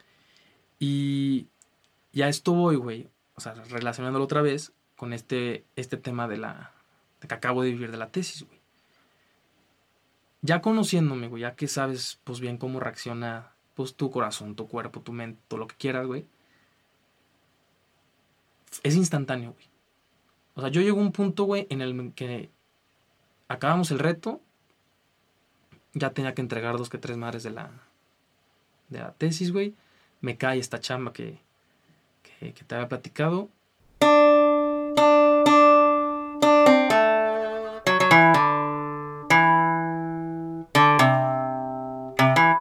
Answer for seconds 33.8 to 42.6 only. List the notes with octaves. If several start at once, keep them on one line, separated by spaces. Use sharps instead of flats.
D4
D4
D4
D4
C4
A3
F#3
F#3
E3
D3
E3
D3
C3
C3
E3